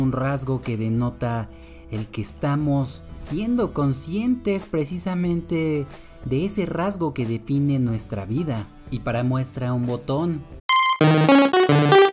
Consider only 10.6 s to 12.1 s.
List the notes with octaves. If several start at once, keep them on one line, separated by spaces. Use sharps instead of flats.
C6
D#3
C#4
F#4
D3
G4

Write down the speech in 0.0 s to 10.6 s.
un rasgo que denota el que estamos siendo conscientes precisamente de ese rasgo que define nuestra vida. Y para muestra un botón,